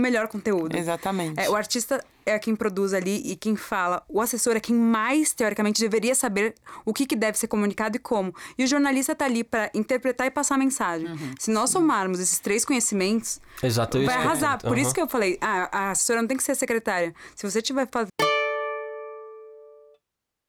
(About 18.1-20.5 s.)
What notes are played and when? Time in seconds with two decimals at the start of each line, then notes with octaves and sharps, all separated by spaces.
18.19 A4 D5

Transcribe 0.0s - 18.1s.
melhor conteúdo. exatamente. É, o artista é quem produz ali e quem fala. O assessor é quem mais, teoricamente, deveria saber o que, que deve ser comunicado e como. E o jornalista tá ali para interpretar e passar a mensagem. Se nós somarmos esses três conhecimentos, Exato, vai eu- arrasar. Por Aham. isso que eu falei, ah, a assessora não tem que ser a secretária. Se você estiver